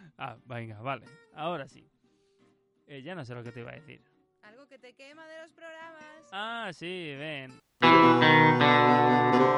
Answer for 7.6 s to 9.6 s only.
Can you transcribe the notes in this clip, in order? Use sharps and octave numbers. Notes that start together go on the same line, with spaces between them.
B2 E3
C3
B2
D#3
D3
B2
C3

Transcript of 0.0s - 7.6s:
Ah, venga, vale. Ahora sí. Eh, ya no sé lo que te iba a decir. Algo que te quema de los programas. Ah, sí, ven.